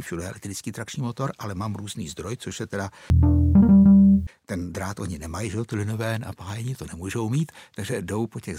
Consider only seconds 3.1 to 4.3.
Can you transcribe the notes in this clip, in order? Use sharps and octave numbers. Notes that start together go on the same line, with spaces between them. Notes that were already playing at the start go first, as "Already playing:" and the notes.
Already playing: E2 B2
D4
G3
A#3
G3
G3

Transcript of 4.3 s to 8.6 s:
ten drát oni nemají, že ty linové napájení, to nemůžou mít, takže jdou po těch